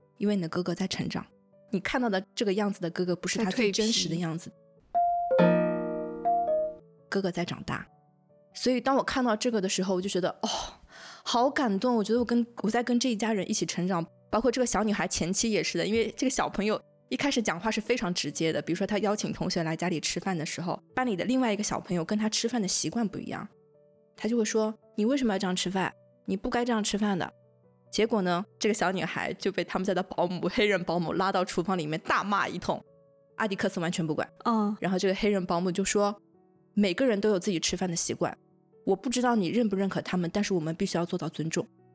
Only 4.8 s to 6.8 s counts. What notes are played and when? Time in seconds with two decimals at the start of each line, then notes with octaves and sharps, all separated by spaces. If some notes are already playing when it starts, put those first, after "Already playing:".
4.95 F5
5.31 C5
5.39 F3 A#3 D#4 D#5
6.25 F5
6.48 D#5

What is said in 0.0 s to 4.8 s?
因为你的哥哥在成长。”你看到的这个样子的哥哥不是他最真实的样子，